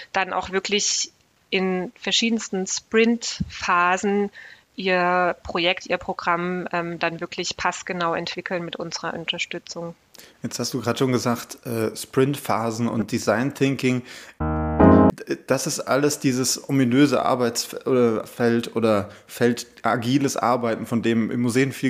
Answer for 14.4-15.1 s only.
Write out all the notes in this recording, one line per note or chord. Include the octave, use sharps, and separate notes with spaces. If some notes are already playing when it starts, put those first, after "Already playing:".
Already playing: D#2
F#2 F3 G#3 C4 D#4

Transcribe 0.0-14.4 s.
dann auch wirklich in verschiedensten Sprint-Phasen ihr Projekt, ihr Programm ähm, dann wirklich passgenau entwickeln mit unserer Unterstützung. Jetzt hast du gerade schon gesagt, äh, Sprint-Phasen und Design Thinking,